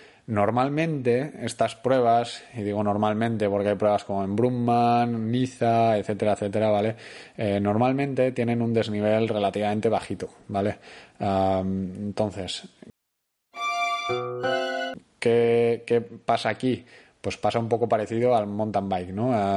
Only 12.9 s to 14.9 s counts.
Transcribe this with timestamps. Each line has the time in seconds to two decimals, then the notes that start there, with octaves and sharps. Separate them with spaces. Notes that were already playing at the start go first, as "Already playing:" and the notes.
13.56 F5 D6
14.09 B2
14.43 C4 E5 F5 F#6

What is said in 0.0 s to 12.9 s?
Normalmente estas pruebas, y digo normalmente porque hay pruebas como en Brumman, Niza, etcétera, etcétera, ¿vale? Eh, normalmente tienen un desnivel relativamente bajito, ¿vale? Um, entonces,